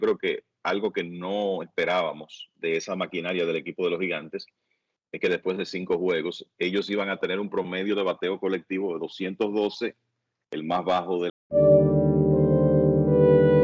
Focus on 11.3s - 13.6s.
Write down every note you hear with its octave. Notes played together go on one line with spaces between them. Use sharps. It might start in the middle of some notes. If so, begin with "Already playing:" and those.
D#2 D3 G3 D5
C5
B4